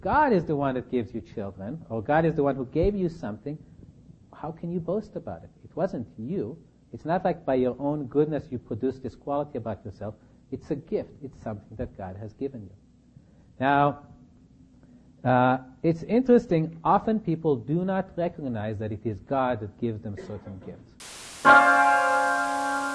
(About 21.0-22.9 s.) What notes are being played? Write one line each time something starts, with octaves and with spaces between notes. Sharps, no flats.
C#4 C5 D5 F5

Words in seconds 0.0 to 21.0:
God is the one that gives you children, or God is the one who gave you something, how can you boast about it? It wasn't you. It's not like by your own goodness you produced this quality about yourself. It's a gift. It's something that God has given you. Now, uh, it's interesting. Often people do not recognize that it is God that gives them certain gifts.